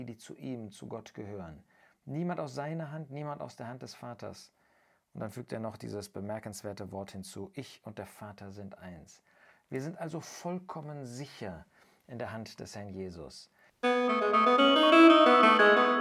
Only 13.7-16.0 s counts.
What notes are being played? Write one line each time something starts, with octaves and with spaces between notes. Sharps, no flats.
B3 G#6
A3 D#6
G#3
A3 D#6
B3
C#4 F#7
D#4
C#6
E4
D#4 E6
B3
E6
A3
G#3 G#6
B3
G#6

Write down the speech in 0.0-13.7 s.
die zu ihm, zu Gott gehören. Niemand aus seiner Hand, niemand aus der Hand des Vaters. Und dann fügt er noch dieses bemerkenswerte Wort hinzu, ich und der Vater sind eins. Wir sind also vollkommen sicher in der Hand des Herrn Jesus.